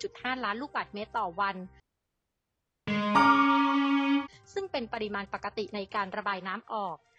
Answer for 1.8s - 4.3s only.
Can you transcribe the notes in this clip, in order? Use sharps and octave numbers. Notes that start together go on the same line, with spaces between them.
G#3
C#4 A#5 D6 F6